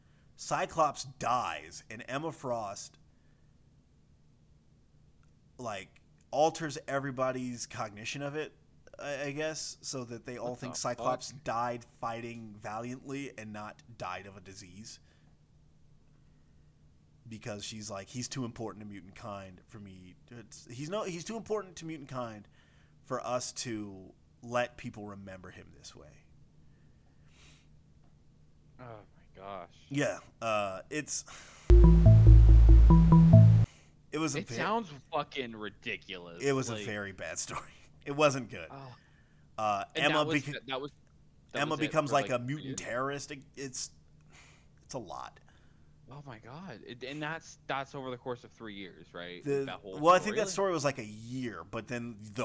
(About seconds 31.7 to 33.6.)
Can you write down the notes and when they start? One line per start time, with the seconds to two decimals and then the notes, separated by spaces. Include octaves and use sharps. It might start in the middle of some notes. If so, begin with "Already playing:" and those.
Already playing: A1 F4
31.84 E3
32.06 A2
32.27 A1
32.49 A1
32.69 A1
32.90 E3
33.12 E3
33.33 A2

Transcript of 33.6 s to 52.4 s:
it was a It sounds fucking ridiculous. it was like, a very bad story. It wasn't good. Oh, Uh, Emma that was, beca- that was that Emma becomes for, like, a mutant terrorist. It- It's it's a lot. Oh my god! It, and that's that's over the course of three years, right? The, that whole well, I think that story was like a year, but then the,